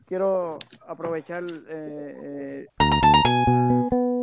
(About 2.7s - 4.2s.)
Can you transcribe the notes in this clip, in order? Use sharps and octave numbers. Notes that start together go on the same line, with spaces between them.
D2 A#5
A#5
D2 A5
A#5
B2 G#5
B2
B3
B3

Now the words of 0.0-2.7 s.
quiero aprovechar eh, eh,